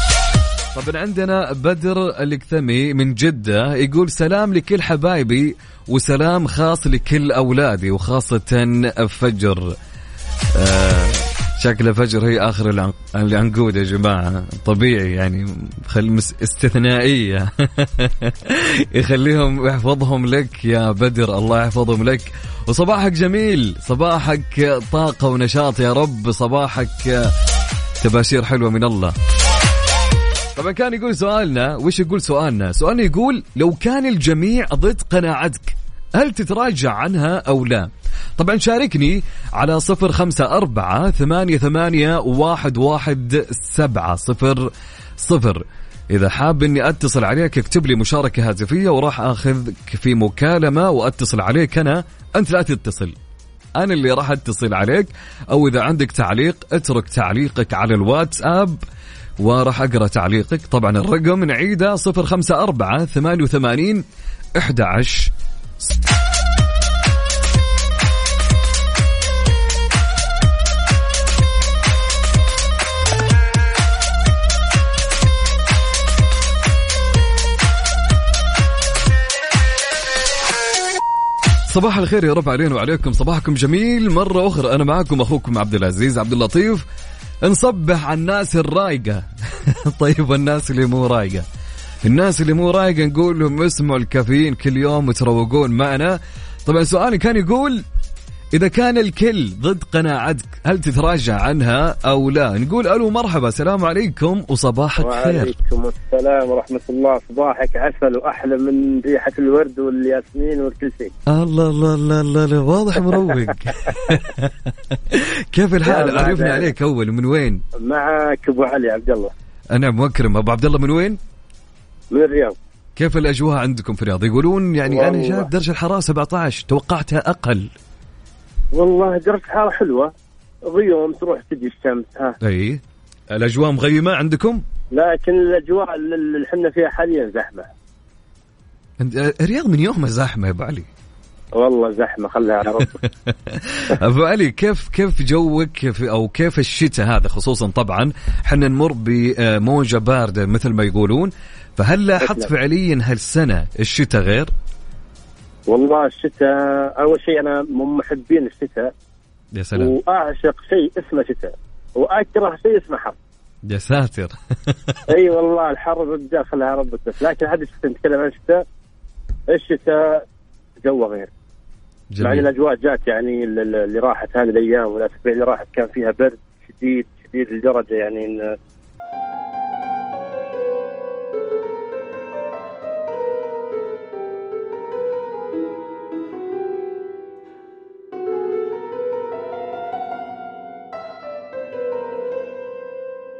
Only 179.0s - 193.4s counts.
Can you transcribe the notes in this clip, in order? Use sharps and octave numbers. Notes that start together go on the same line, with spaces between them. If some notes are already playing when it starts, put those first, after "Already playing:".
Already playing: F5
G5
G#5
G5
F#5
G5
C#5
C5
B4
A4
A4
A#4
C5
C5
D5
E5
D#5
A#4
B4
A#4
A4
G4
A4
A#4
B4
A#4
G#4
E4
E4
F#4
G4
F#4
A4
G#4
A4
A#4
B4
A#4
E5
F5
F5
F#5
F5
E5
D5
C5
B4
A#4
B4
C5